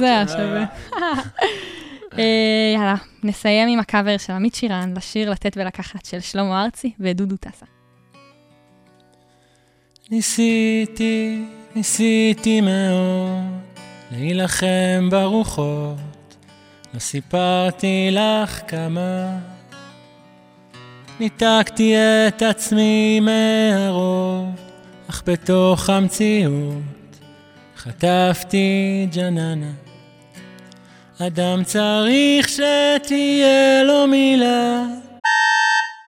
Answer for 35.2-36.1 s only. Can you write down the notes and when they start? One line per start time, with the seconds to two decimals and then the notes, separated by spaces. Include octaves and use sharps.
35.25 A5 A#5 G6